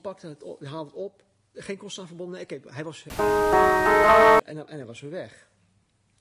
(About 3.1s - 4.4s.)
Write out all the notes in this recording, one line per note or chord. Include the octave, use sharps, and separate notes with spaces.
G#3 D#4
F#3 D#5
G#3 A4
G#3 A3
D#4